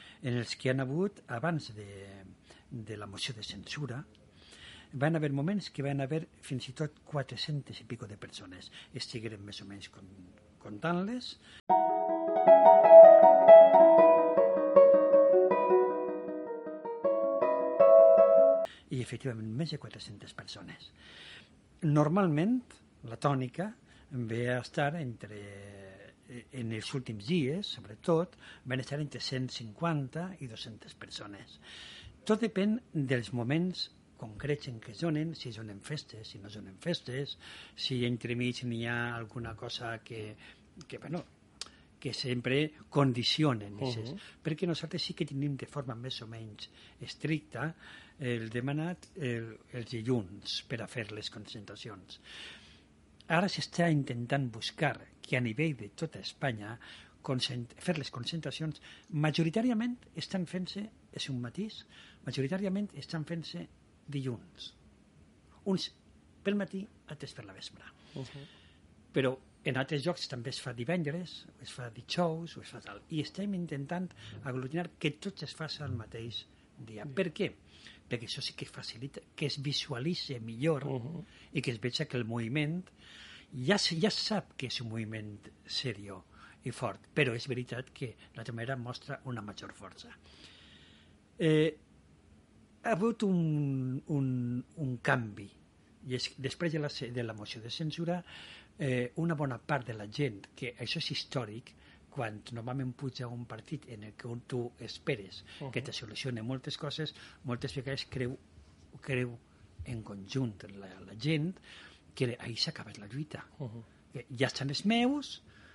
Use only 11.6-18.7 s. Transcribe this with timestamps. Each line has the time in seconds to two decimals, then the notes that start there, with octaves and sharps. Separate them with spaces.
11.69 E4 F#5 A#5
11.89 G#4
12.09 E4
12.28 G#4
12.36 F#5
12.46 C#4 E5 G#5
12.65 G#4 F#5 A#5
12.84 E4 E5 G#5
13.03 E4 D#5 F#5
13.23 C#4 F#5 A#5
13.42 G#4
13.48 E5 G#5
13.61 C#4
13.73 F#5 A#5
13.80 E4
13.98 D#4 B4
14.18 D#4
14.37 A#4 C#5
14.57 D#4
14.75 A#4 C#5
14.94 D#4
15.13 D#4 C#5
15.33 F#4
15.51 D#4 B4
15.70 F#4
15.90 D#4
16.08 D#4
16.28 D#4
16.46 A#4
16.66 D#4
16.85 A#4
17.03 E4 C#5
17.23 C#4
17.41 C#4 B4 D#5
17.61 E4
17.80 B4 C#5 E5
17.99 B4
18.17 B4 C#5 E5
18.37 C#4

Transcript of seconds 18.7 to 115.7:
i efectivament més de 400 persones. Normalment la tònica ve a estar entre en els últims dies, sobretot, van estar entre 150 i 200 persones. Tot depèn dels moments concrets en què es donen, si es donen festes, si no es donen festes, si entremig n'hi ha alguna cosa que, que bueno, que sempre condicionen uh -huh. perquè nosaltres sí que tenim de forma més o menys estricta el demanat el, els dilluns per a fer les concentracions. Ara s'està intentant buscar que a nivell de tota Espanya fer les concentracions majoritàriament estan fent-se, és un matís, majoritàriament estan fent-se dilluns. Uns pel matí, altres per la vespre. Uh -huh. Però en altres llocs també es fa divendres, es fa dijous, o es fa tal. I estem intentant aglutinar que tot es faci al mateix dia. Per què? Perquè això sí que facilita que es visualitzi millor uh -huh. i que es veja que el moviment ja, ja sap que és un moviment seriós i fort, però és veritat que la manera mostra una major força. Eh, ha hagut un, un, un canvi i és, després de la, de la moció de censura eh, una bona part de la gent, que això és històric, quan normalment puja un partit en el que tu esperes uh -huh. que te solucione moltes coses, moltes vegades creu, creu en conjunt la, la gent que ahir s'ha acabat la lluita. Uh -huh. que ja estan els meus,